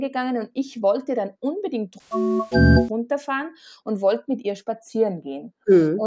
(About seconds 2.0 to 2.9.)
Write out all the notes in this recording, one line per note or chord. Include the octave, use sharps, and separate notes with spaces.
A3 F#4
D#2 B2 E3 A3 C#4 G6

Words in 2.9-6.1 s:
runterfahren und wollte mit ihr spazieren gehen. Mhm.